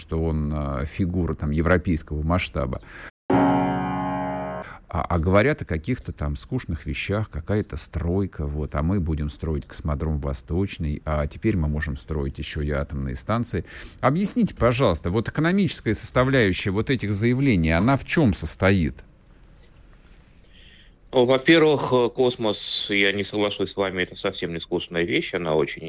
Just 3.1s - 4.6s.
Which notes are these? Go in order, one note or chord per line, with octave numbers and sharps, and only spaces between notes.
C#2 B2 F#3 C#4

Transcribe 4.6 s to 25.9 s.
а, а говорят о каких-то там скучных вещах, какая-то стройка, вот, а мы будем строить космодром Восточный, а теперь мы можем строить еще и атомные станции. Объясните, пожалуйста, вот экономическая составляющая вот этих заявлений, она в чем состоит? Ну, во-первых, космос, я не соглашусь с вами, это совсем не скучная вещь, она очень